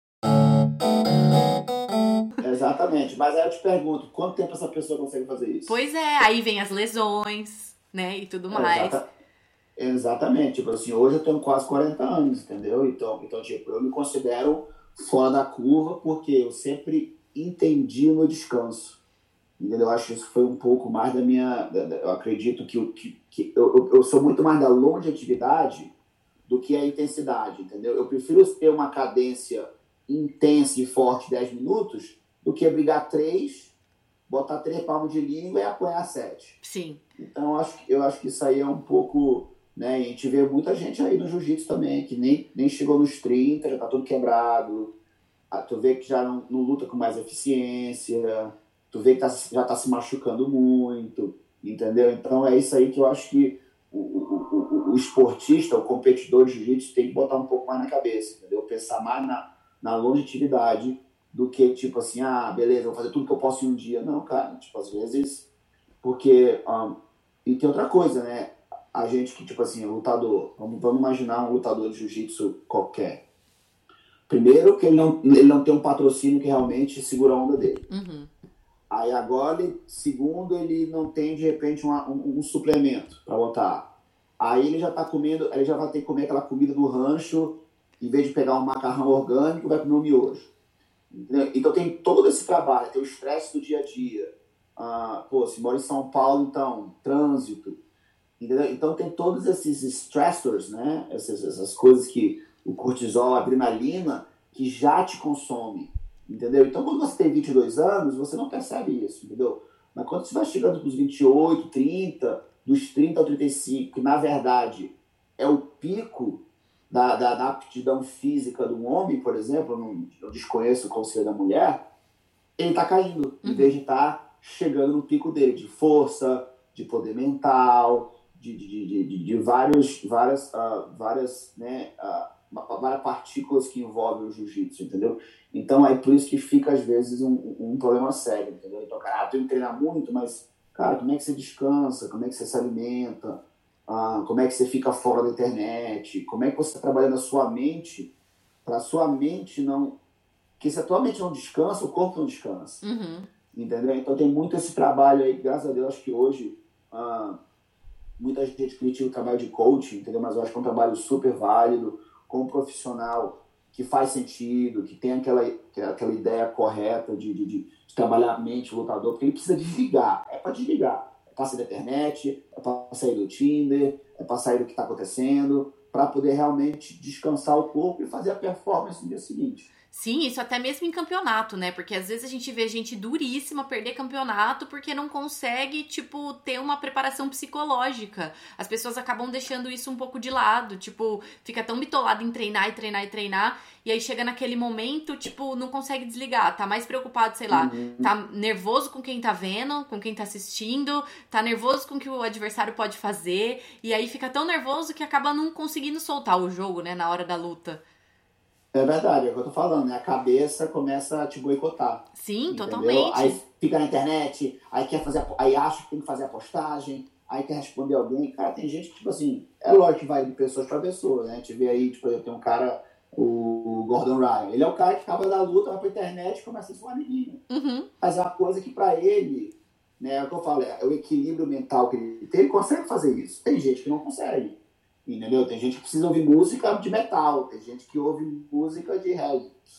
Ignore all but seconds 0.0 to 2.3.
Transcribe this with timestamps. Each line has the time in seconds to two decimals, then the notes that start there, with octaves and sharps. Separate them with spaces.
0.23 A2 D3 C#4
0.80 G3 A3 B3 D#4
1.05 D2 D#3 F#3 F5
1.31 D#3 F#3 G#3 A#3 B3
1.68 B3
1.89 G3 A3